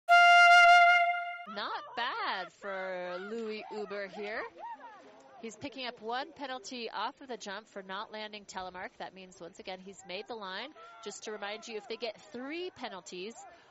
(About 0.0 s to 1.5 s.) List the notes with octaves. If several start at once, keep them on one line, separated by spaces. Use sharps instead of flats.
F5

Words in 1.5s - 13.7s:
Not bad for Louis Uber here. He's picking up one penalty off of the jump for not landing telemark. That means, once again, he's made the line. Just to remind you, if they get three penalties